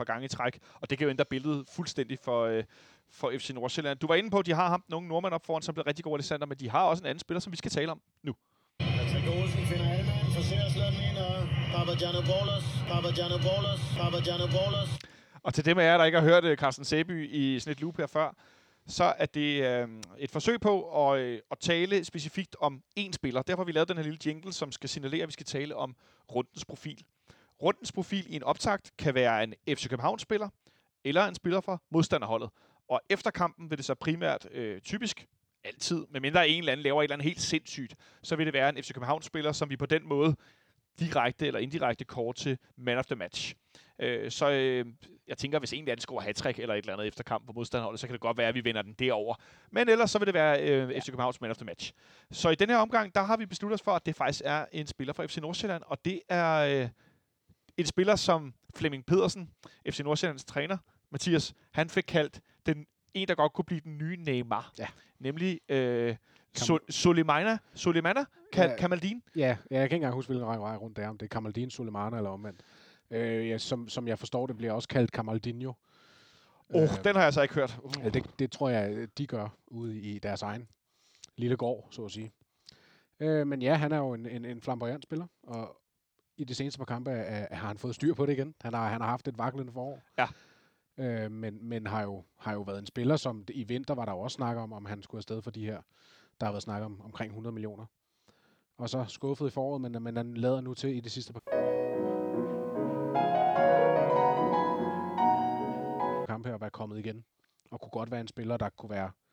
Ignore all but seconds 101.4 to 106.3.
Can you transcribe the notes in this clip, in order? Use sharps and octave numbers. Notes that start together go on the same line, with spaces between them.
C#5
B2 G#3 B3 D#4 B4 D#5
G#2 F#3 B3 D#4
A#2 F3 B3
C#3 G#3 B3 D#4
A#2 F3 G#3 F5 G#5
D#5 F#5
D#3 F#3 A#3 D#4 C#5 F5
B4
A#4 C#5
C#3 F#3 A#3 B4 D#5
B5
F#5 A#5
F#2 F3 B3 D#4 B5
G#5 B5
F#2 F3 A#3
B2 A#3 D#4 F#5 A#5
C#3 G#3 B3 D#4
C#3 F#3 B3 G#5 B5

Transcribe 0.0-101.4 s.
gange i træk. Og det kan jo ændre billedet fuldstændig for, uh, for FC Nordsjælland. Du var inde på, at de har ham nogle nordmænd op foran, som blev rigtig gode, Alexander, men de har også en anden spiller, som vi skal tale om nu. Patrick Olsen finder Alman, forser ind, og Papagiano Bolas, Papagiano Bolas, Papagiano Bolas. Og til dem af jer, der ikke har hørt øh, Carsten Seby i sådan et loop her før, så er det øh, et forsøg på at, øh, at tale specifikt om én spiller. Derfor har vi lavet den her lille jingle, som skal signalere, at vi skal tale om rundens profil. Rundens profil i en optakt kan være en FC København-spiller, eller en spiller fra modstanderholdet. Og efter kampen vil det så primært øh, typisk altid, medmindre en eller anden laver et eller andet helt sindssygt, så vil det være en FC København-spiller, som vi på den måde direkte eller indirekte kort til man of the match. Øh, så øh, jeg tænker, hvis en af dem scorer hat eller et eller andet efter kamp på modstanderholdet, så kan det godt være, at vi vinder den derover. Men ellers så vil det være øh, FC Københavns man of the match. Så i den her omgang, der har vi besluttet os for, at det faktisk er en spiller fra FC Nordsjælland, og det er øh, en spiller som Flemming Pedersen, FC Nordsjællands træner, Mathias, han fik kaldt den en, der godt kunne blive den nye Neymar. Ja. Nemlig øh, Sol- Soleimana? Soleimana? Ka- Ja. Kamaldin? Ja, ja, jeg kan ikke engang huske, hvilken vej rundt det er, om det er Kamaldin, Sulemana eller omvendt. Øh, ja, som, som jeg forstår, det bliver også kaldt Kamaldinho. Åh, Øh, oh, den har jeg så ikke hørt. Uh. Ja, det, det tror jeg, de gør ude i deres egen lille gård, så at sige. Øh, men ja, han er jo en, en, en flamboyant spiller, og i de seneste par kampe er, har han fået styr på det igen. Han har, han har haft et vaklende forår. Ja. Øh, men men har, jo, har jo været en spiller, som i vinter var der jo også snak om, om han skulle afsted for de her. Der har været snak om omkring 100 millioner. Og så skuffet i foråret, men, men han lader nu til i de sidste par